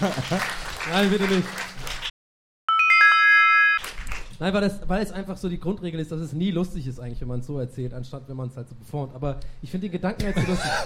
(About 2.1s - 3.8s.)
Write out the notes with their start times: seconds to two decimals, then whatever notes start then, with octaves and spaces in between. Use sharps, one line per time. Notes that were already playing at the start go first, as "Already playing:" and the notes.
2.69 E6
2.79 D#7
2.90 C7
3.01 G#6
3.12 E6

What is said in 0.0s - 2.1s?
Nein, bitte nicht.